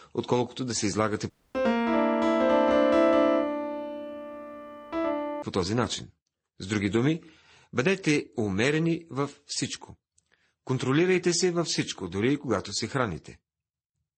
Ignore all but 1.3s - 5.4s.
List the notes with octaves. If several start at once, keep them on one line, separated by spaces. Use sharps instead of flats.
C4
A#3
E4
D4
E4
C4
D4
C4
D4
E4
D4
E4
D4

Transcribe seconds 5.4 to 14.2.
по този начин. С други думи, бъдете умерени във всичко. Контролирайте се във всичко, дори и когато се храните.